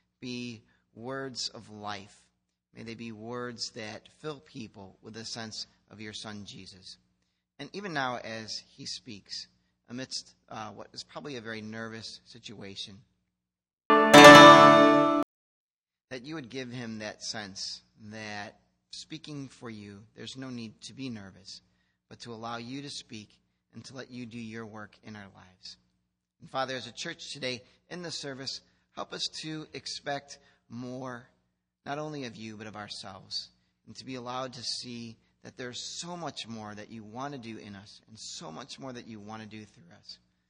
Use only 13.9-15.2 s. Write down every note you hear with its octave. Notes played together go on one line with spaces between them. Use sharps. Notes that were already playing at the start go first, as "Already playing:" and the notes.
Already playing: A3 D4
D3 A3 E4
D4
E4